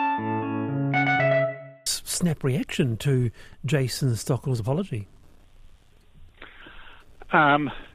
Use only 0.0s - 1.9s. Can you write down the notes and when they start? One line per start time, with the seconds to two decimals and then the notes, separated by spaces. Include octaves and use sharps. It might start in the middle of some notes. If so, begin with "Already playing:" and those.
Already playing: C#4 A5
0.18 A2
0.42 C#4
0.68 C#3
0.94 C#4 F#5
1.07 F#5
1.19 C#3 E5
1.31 E5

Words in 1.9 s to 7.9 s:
snap reaction to Jason Stockill's apology? Um,